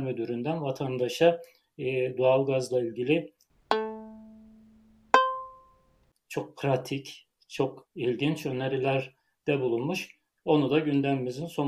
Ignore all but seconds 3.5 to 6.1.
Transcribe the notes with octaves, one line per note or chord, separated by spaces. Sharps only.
A3
C5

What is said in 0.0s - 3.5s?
Müdürü'nden vatandaşa e, doğalgazla ilgili